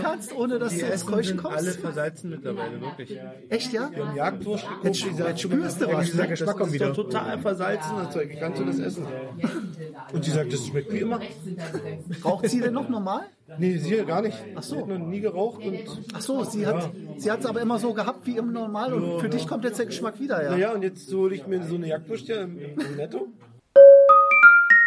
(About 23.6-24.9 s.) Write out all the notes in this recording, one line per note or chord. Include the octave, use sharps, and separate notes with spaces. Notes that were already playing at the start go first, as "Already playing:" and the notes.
C#5
D#6
D7
F6
A#6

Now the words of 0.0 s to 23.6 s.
kannst, ohne dass du ins Keuchen alle kommst? versalzen mittlerweile, wirklich. Echt, ja? Wir haben Jagdwurst geguckt, Jetzt- jetzt spürst du was, dieser ne? Geschmack kommt wieder. total versalzen, das Zeug. Wie kannst du das essen? Und sie sagt, das schmeckt wie immer. Raucht sie denn noch normal? Nee, sie gar nicht. Ach so. Sie hat noch nie geraucht und Ach so, sie hat sie hat es aber immer so gehabt wie im Normal und für dich kommt jetzt der Geschmack wieder, ja? Naja, und jetzt hole ich mir so eine Jagdwurst hier im, im Netto.